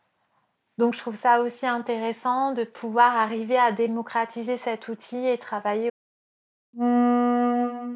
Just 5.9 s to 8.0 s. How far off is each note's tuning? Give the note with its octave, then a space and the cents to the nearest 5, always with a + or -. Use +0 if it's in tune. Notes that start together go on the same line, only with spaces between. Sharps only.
B3 -30